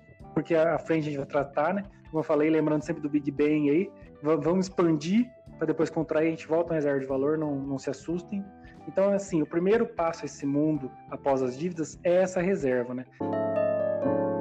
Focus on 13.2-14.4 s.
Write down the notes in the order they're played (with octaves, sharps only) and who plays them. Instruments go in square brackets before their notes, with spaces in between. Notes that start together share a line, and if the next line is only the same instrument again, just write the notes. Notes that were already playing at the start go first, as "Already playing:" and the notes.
Already playing: [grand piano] G#2 F3 A3 C#4 F4
[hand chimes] E5
D#5
D5
[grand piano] G#2 F3 A3 C#4 F4 [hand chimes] C#5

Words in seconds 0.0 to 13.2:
porque à frente a gente vai tratar, né? Como eu falei, lembrando sempre do Big Bang aí, vamos expandir para depois contrair, a gente volta a reserva de valor, não, não se assustem. Então, assim, o primeiro passo a esse mundo após as dívidas é essa reserva, né?